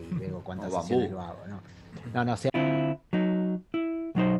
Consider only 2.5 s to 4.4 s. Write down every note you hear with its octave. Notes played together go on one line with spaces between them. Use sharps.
D3 C4 E4 F4
F#3 D#4
E4
B1 F#3 D#4 C5